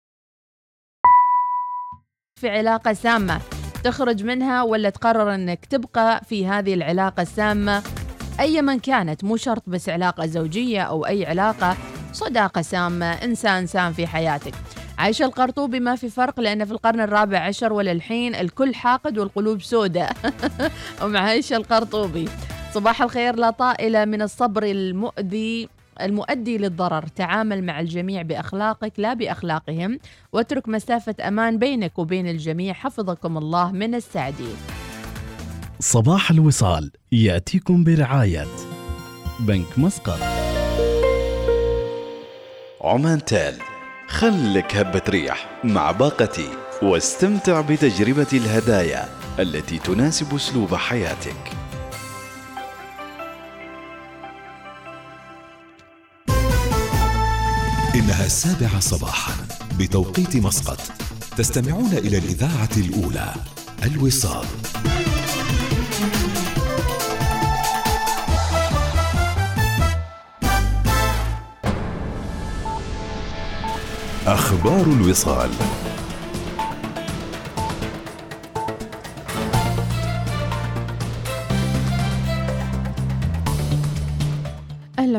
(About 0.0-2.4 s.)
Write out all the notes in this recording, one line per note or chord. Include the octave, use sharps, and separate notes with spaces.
B5